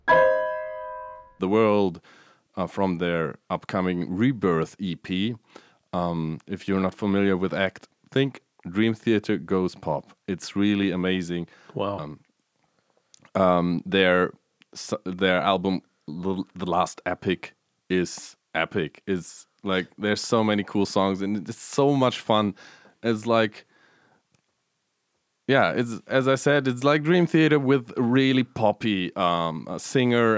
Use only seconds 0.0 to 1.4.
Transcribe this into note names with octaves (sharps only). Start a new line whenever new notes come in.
C5 D#5 B5 G#6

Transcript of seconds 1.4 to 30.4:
the World uh, from their upcoming Rebirth EP. Um, if you're not familiar with Act, think Dream Theater Goes Pop. It's really amazing Wow. their their album the, the last epic is epic. Is like there's so many cool songs and it's so much fun. It's like yeah it's as i said it's like dream theater with really poppy um singer